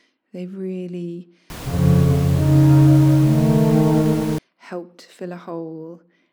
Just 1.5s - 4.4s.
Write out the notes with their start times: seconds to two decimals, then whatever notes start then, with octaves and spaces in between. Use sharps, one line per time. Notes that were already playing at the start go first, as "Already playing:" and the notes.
1.64 F2 C#3
2.34 C#3 D#4
3.21 D#3 A3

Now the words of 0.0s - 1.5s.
They've really